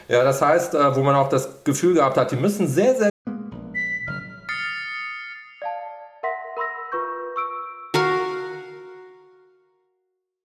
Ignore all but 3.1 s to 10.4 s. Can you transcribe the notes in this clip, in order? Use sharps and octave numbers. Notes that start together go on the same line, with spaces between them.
G#3 A#3 B3
A#1
B6
F#1 F6
D#6 F6 A6 C7 C#7
D5 F5 A5
A#4 E5 F#5 C6 A#6 B6
A#4 B5 C6 E6 A#6
F4 B4 C#6 G6
C#6 E6 D7
F#4 A#4 F5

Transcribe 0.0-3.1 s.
Ja, das heißt, äh, wo man auch das Gefühl gehabt hat, die müssen sehr, sehr